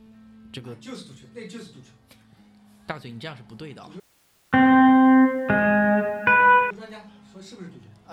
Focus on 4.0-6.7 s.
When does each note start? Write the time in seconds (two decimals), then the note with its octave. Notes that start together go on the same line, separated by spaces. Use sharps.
4.54 C4
5.50 G#3
6.27 B4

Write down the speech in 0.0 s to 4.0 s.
这个就是赌球，那就是赌球。大嘴，你这样是不对的啊赌。